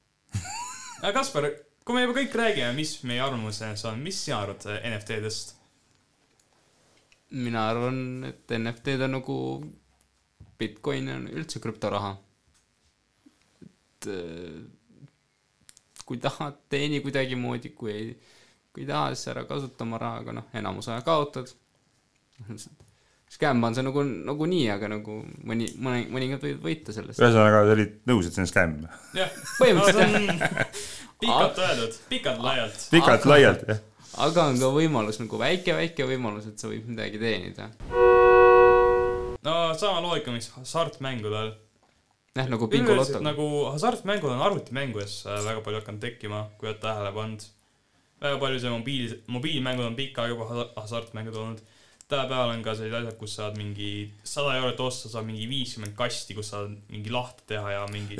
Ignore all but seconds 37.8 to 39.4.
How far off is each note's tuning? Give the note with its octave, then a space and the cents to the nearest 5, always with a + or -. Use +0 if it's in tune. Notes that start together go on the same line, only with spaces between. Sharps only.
F#4 +0 B4 -45